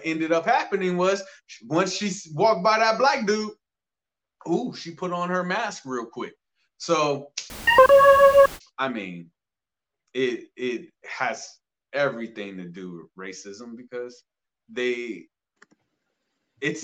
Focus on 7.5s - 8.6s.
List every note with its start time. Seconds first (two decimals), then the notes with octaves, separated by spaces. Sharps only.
7.67 A#5
7.78 C5
7.89 C#5